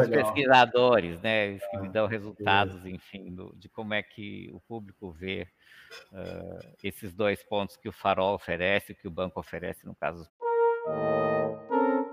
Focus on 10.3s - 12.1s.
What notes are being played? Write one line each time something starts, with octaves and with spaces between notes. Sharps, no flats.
A#4
D#2 A2 D#3 D#5
C4 C#4 A4 A#4